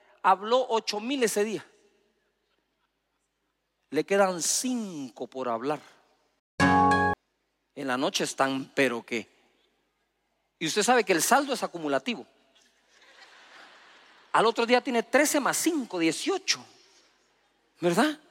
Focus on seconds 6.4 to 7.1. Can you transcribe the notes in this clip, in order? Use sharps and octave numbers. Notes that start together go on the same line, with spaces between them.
F#2 C#3 F#3 C#4 C#5
G#5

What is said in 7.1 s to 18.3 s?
En la noche están, pero qué. Y usted sabe que el saldo es acumulativo. Al otro día tiene 13 más 5, 18. ¿Verdad?